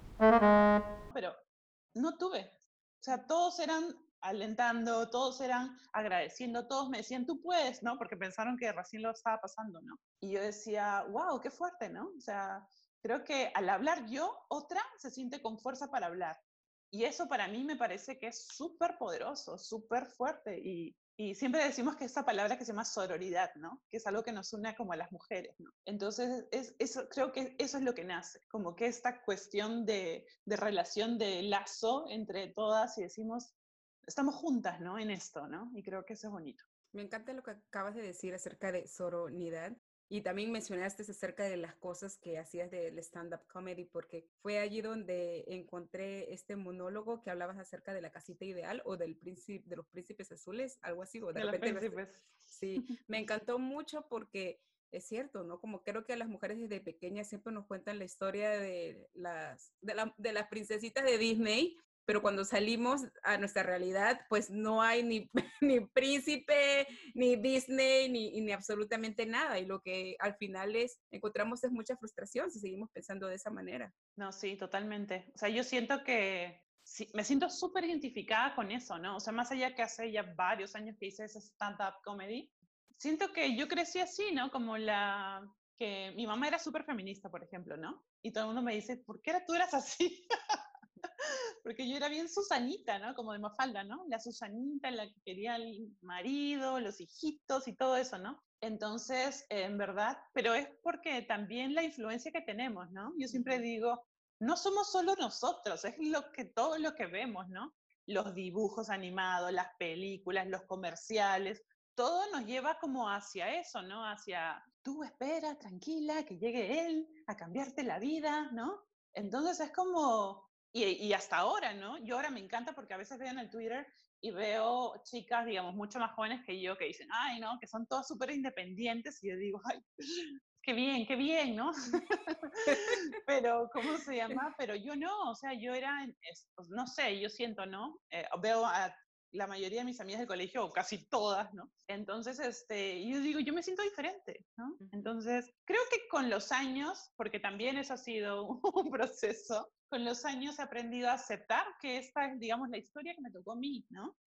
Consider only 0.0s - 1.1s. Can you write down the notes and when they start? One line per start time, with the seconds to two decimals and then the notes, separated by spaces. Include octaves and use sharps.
0.20 A3
0.31 A#3
0.41 G#3